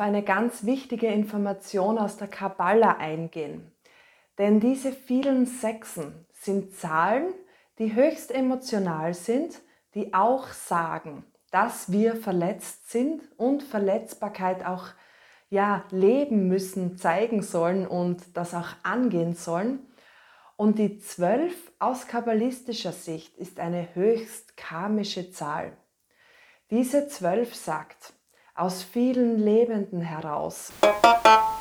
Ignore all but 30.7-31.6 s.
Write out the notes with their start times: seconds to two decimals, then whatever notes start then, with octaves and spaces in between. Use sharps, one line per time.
30.83 G#3
31.04 A#3
31.25 A3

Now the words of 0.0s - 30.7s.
eine ganz wichtige Information aus der Kabbala eingehen. Denn diese vielen Sechsen sind Zahlen, die höchst emotional sind, die auch sagen, dass wir verletzt sind und Verletzbarkeit auch ja, leben müssen, zeigen sollen und das auch angehen sollen. Und die zwölf aus kabbalistischer Sicht ist eine höchst karmische Zahl. Diese zwölf sagt, aus vielen Lebenden heraus